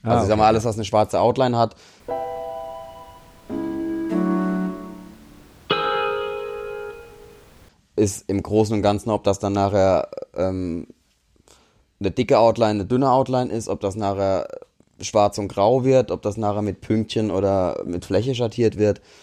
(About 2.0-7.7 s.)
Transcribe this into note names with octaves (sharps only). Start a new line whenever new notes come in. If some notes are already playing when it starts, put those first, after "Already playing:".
B4 E5 G5 B5
C#2 E4
F#3 A3 D4
G#4 A#4 C5 G#5 E6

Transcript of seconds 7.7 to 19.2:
ist im Großen und Ganzen, ob das dann nachher ähm, eine dicke Outline, eine dünne Outline ist, ob das nachher schwarz und grau wird, ob das nachher mit Pünktchen oder mit Fläche schattiert wird